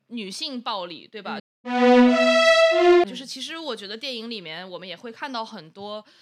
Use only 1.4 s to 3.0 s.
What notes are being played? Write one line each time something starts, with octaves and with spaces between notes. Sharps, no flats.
B3
E5
F4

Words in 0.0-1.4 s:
女性暴力，对吧？